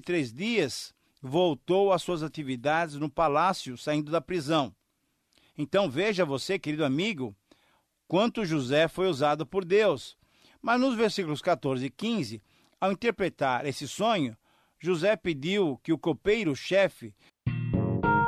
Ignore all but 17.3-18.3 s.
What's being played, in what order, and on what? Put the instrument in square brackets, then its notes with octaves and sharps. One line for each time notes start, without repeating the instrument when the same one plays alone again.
[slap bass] A#2 D#3 F3
[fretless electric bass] F#2 A2 C#3
[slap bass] F1 D3 G#3 [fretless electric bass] G#2 [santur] A#4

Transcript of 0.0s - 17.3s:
três dias, voltou às suas atividades no palácio, saindo da prisão. Então veja você, querido amigo, quanto José foi usado por Deus. Mas nos versículos 14 e 15, ao interpretar esse sonho, José pediu que o copeiro-chefe,